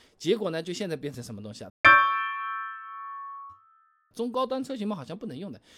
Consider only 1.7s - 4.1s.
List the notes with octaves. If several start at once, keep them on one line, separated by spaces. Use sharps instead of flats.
C#6 E6 G6 A6 D7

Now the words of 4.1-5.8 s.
中高端车型嘛，好像不能用的，